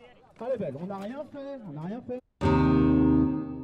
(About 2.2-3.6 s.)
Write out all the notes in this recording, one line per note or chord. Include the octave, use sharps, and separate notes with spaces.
D#2 C3 D#3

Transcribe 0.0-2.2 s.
Ah, elle est belle. On n'a rien fait. On n'a rien fait.